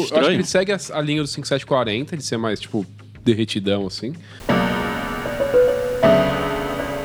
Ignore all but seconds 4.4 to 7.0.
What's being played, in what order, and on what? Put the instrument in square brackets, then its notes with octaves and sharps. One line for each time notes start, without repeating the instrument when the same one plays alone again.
[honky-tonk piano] C#2 B2 F#3 A#3 [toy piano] D5
[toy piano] D5
C#5
B4
C#5
[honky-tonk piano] D2 C#3 F#3 B3 D4 [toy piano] E5
[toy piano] D5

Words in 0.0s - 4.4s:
acho Estranho. que ele segue a, a linha do 5740, de ser mais, tipo, derretidão, assim.